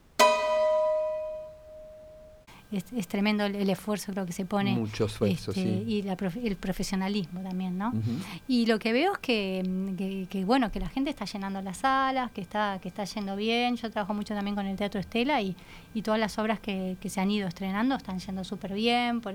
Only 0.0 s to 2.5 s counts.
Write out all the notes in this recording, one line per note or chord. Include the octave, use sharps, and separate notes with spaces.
D#5 B5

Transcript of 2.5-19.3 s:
Es, es tremendo el, el esfuerzo creo que se pone Mucho esfuerzo, este, sí. y la profe- el profesionalismo también, ¿no? Y lo que veo es que, que- que, bueno, que la gente está llenando las salas, que está, que está yendo bien. Yo trabajo mucho también con el Teatro Estela y, y todas las obras que, que se han ido estrenando están yendo súper bien, por